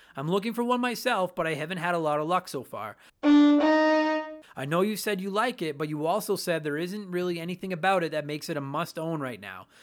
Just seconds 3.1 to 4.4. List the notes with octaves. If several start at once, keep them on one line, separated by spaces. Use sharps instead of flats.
D4
D#4